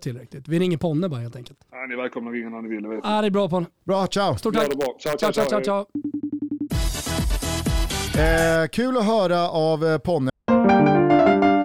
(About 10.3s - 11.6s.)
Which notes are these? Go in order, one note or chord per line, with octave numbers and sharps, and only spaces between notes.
A#3 C5
G3 G5
D3
G5
F4
D4 F5
E5
G3 F5
D4 F5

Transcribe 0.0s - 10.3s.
tillräckligt. Vi ringer Ponne bara helt enkelt. Ja, ni är välkomna att ringa när ni vill. Vet ja, det är bra Ponne. Bra, ciao. Stort tack. Ciao, ciao, ciao. ciao, ciao. Eh, kul att höra av eh, Ponne.